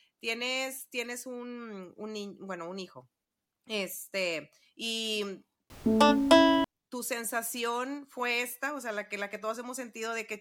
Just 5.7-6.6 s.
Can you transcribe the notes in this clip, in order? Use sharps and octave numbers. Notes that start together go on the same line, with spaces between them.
A3
D4
C#4
C#4 E4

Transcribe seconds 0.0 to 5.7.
Tienes, tienes un, un, bueno, un hijo. Este, y